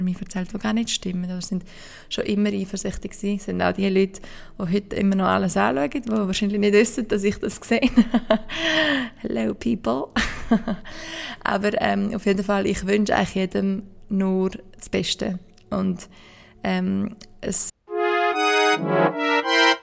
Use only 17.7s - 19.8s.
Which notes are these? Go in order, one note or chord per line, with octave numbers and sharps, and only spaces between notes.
F4 G#4
D#4 G#4 F#5 D#6
D#3 F3 F#3 G#3 C#4 E4
D4 A#4 E5
E4 A#4 C5 G5 B5 C6